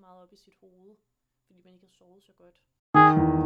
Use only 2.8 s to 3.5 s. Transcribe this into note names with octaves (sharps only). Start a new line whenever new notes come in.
D#3 G#4
E2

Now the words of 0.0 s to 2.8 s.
meget oppe i sit hoved, fordi man ikke havde sovet så godt,